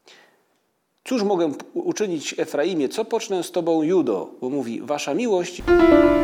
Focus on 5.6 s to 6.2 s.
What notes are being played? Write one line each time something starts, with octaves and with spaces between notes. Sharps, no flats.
F4
E4
D4
E4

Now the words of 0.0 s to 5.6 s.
Cóż mogę uczynić Efraimie? Co pocznę z Tobą, Judo? Bo mówi, Wasza miłość